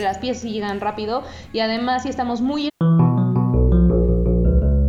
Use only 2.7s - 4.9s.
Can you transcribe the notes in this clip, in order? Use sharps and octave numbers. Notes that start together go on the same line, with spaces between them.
E3
B2
F#3
B2
B1
F3
A#1
A#1
A#1
C#2
C#2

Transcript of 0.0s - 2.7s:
las piezas llegan rápido y además sí estamos muy